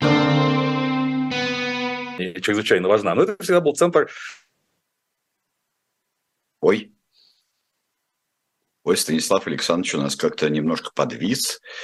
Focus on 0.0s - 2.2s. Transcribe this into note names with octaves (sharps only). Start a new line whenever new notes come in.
D3 A#3 C4 D4
B3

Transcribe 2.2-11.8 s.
чрезвычайно важна. Но это всегда был центр Ой. ой, Станислав Александрович у нас как-то немножко подвис,